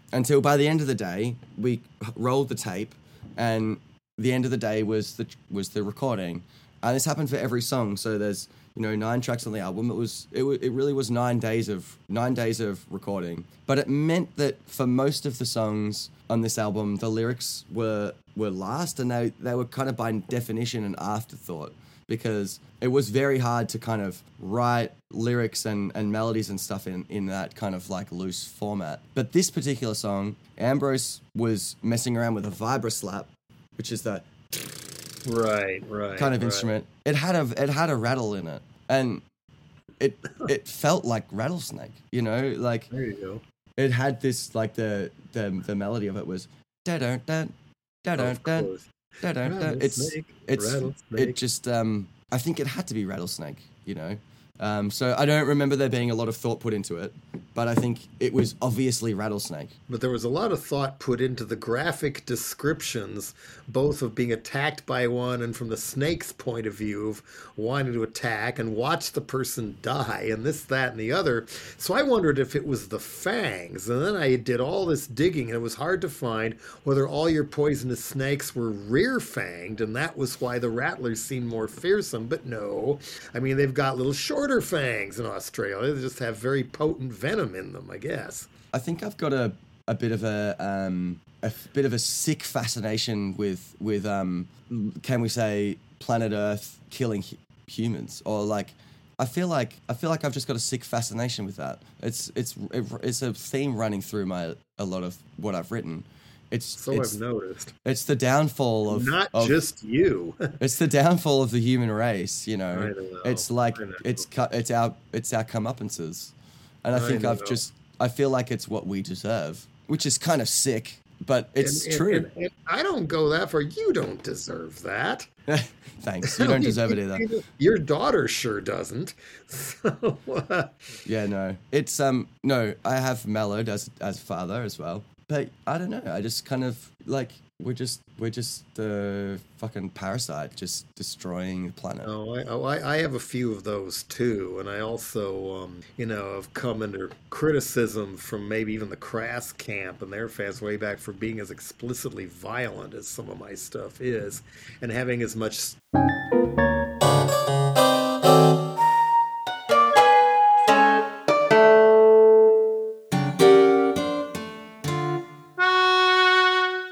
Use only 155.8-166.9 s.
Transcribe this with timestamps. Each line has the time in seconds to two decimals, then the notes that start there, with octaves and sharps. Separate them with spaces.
155.93 F#2 C3 C#4 D#4 G5 G#5
156.09 A6
156.32 A3 B3 F4 A#4 B4
156.45 C#2
156.57 D2 A#3 C#5 A#5 G#6 A6
157.01 D2 G#2 C#3 D4 B4 C#6
157.28 C#5 D5
157.47 C#3
157.76 C4 D#4 B4 C5 D5
158.23 D#3 F#3 C4 C#4 A4 D5
158.78 A#5
159.47 F#5
159.69 A#3 D5
159.96 G#4 B4 E5 G#5
160.68 G#3 A3 C#4
161.28 D5
161.51 A3
163.12 C#3 F#3 D4 G5
163.39 C#4 G4 A#4 D5 F5 F#5
163.96 D4 C5
164.35 A3
164.84 D3 F4
165.60 F#4